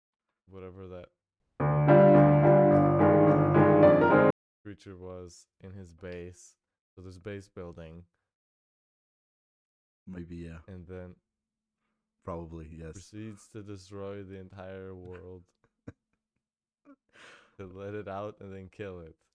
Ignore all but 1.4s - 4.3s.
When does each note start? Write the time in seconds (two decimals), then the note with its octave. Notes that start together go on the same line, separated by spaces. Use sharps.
1.60 D2
1.87 D3 G3 D4 F4
2.14 D2
2.43 D3 G3 D4 F4
2.70 G1
2.99 G2 D#3 G#3
3.27 G1
3.54 G2 D#3 G#3
3.82 F2 D5
4.01 A#4
4.10 D3 G#3 C4 D#4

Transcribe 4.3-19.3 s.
creature was in his base. So there's base building, Maybe yeah, and then probably yes. proceeds to destroy the entire world. to let it out and then kill it.